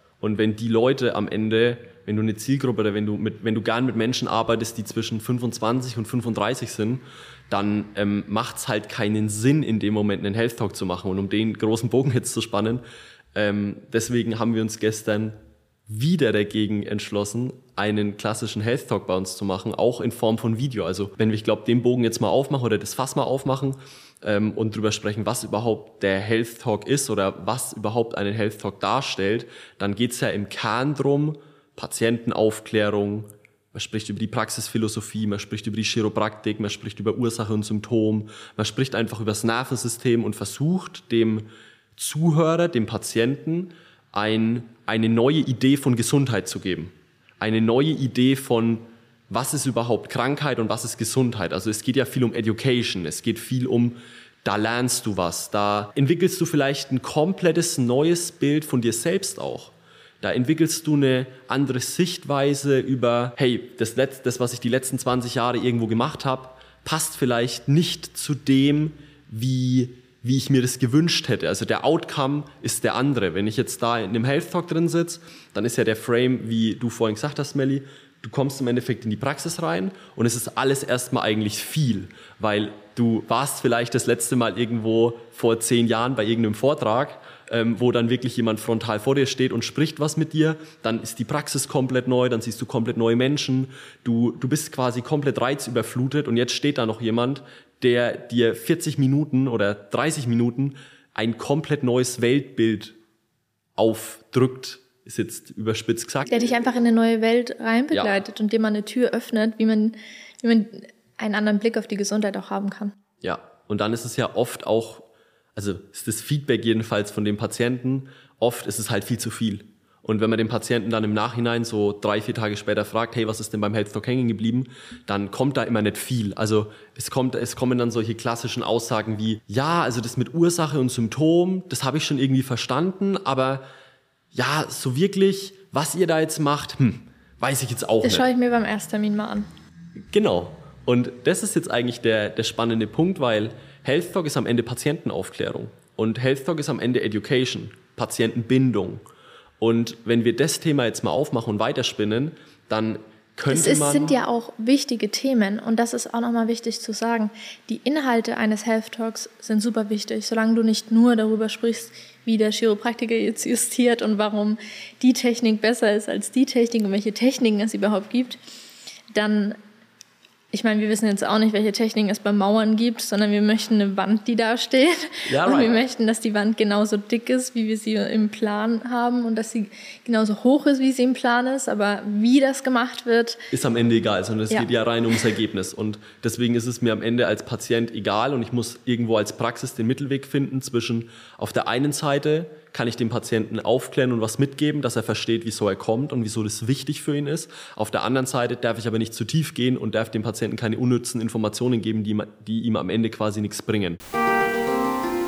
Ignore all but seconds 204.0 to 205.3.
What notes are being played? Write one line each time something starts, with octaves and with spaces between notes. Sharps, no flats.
A#3 G4
G3
A#3
A#3
C4
D4
F4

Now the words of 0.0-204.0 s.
Und wenn die Leute am Ende, wenn du eine Zielgruppe oder wenn du mit, wenn du gern mit Menschen arbeitest, die zwischen 25 und 35 sind, dann ähm, macht's halt keinen Sinn, in dem Moment einen Health Talk zu machen. Und um den großen Bogen jetzt zu spannen, ähm, deswegen haben wir uns gestern wieder dagegen entschlossen, einen klassischen Health Talk bei uns zu machen, auch in Form von Video. Also wenn wir, ich glaube, den Bogen jetzt mal aufmachen oder das Fass mal aufmachen ähm, und drüber sprechen, was überhaupt der Health Talk ist oder was überhaupt einen Health Talk darstellt, dann geht's ja im Kern drum, Patientenaufklärung, man spricht über die Praxisphilosophie, man spricht über die Chiropraktik, man spricht über Ursache und Symptom, man spricht einfach über das Nervensystem und versucht dem Zuhörer, dem Patienten, ein, eine neue Idee von Gesundheit zu geben. Eine neue Idee von, was ist überhaupt Krankheit und was ist Gesundheit. Also es geht ja viel um Education, es geht viel um, da lernst du was, da entwickelst du vielleicht ein komplettes neues Bild von dir selbst auch. Da entwickelst du eine andere Sichtweise über, hey, das, Letz-, das was ich die letzten 20 Jahre irgendwo gemacht habe, passt vielleicht nicht zu dem, wie, wie ich mir das gewünscht hätte. Also der Outcome ist der andere. Wenn ich jetzt da in einem Health Talk drin sitze, dann ist ja der Frame, wie du vorhin gesagt hast, Melly, du kommst im Endeffekt in die Praxis rein und es ist alles erstmal eigentlich viel, weil du warst vielleicht das letzte Mal irgendwo vor zehn Jahren bei irgendeinem Vortrag ähm, wo dann wirklich jemand frontal vor dir steht und spricht was mit dir, dann ist die Praxis komplett neu, dann siehst du komplett neue Menschen, du, du bist quasi komplett reizüberflutet und jetzt steht da noch jemand, der dir 40 Minuten oder 30 Minuten ein komplett neues Weltbild aufdrückt, ist jetzt überspitzt gesagt. Der dich einfach in eine neue Welt reinbegleitet ja. und dir mal eine Tür öffnet, wie man, wie man einen anderen Blick auf die Gesundheit auch haben kann. Ja, und dann ist es ja oft auch also ist das Feedback jedenfalls von dem Patienten, oft ist es halt viel zu viel. Und wenn man den Patienten dann im Nachhinein so drei, vier Tage später fragt, hey, was ist denn beim Health Talk hängen geblieben, dann kommt da immer nicht viel. Also es kommt, es kommen dann solche klassischen Aussagen wie, ja, also das mit Ursache und Symptom, das habe ich schon irgendwie verstanden, aber ja, so wirklich, was ihr da jetzt macht, hm, weiß ich jetzt auch das nicht. Das schaue ich mir beim Ersttermin mal an. Genau. Und das ist jetzt eigentlich der, der spannende Punkt, weil Health Talk ist am Ende Patientenaufklärung und Health Talk ist am Ende Education, Patientenbindung. Und wenn wir das Thema jetzt mal aufmachen und weiterspinnen, dann es ist, sind ja auch wichtige Themen und das ist auch nochmal wichtig zu sagen. Die Inhalte eines Health Talks sind super wichtig, solange du nicht nur darüber sprichst, wie der Chiropraktiker jetzt justiert und warum die Technik besser ist als die Technik und welche Techniken es überhaupt gibt, dann ich meine, wir wissen jetzt auch nicht, welche Techniken es beim Mauern gibt, sondern wir möchten eine Wand, die da steht. Ja, und right. wir möchten, dass die Wand genauso dick ist, wie wir sie im Plan haben und dass sie genauso hoch ist, wie sie im Plan ist. Aber wie das gemacht wird, ist am Ende egal, sondern es Ja. geht ja rein ums Ergebnis. Und deswegen ist es mir am Ende als Patient egal und ich muss irgendwo als Praxis den Mittelweg finden zwischen auf der einen Seite kann ich dem Patienten aufklären und was mitgeben, dass er versteht, wieso er kommt und wieso das wichtig für ihn ist. Auf der anderen Seite darf ich aber nicht zu tief gehen und darf dem Patienten keine unnützen Informationen geben, die, die ihm am Ende quasi nichts bringen.